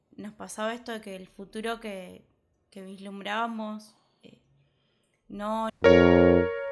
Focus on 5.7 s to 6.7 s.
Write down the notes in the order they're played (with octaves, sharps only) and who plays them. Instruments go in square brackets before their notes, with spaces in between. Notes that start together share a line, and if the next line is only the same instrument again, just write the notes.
[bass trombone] F2 [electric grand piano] A#4 C#5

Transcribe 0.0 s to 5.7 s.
nos pasaba esto de que el futuro que, que vislumbrábamos eh, no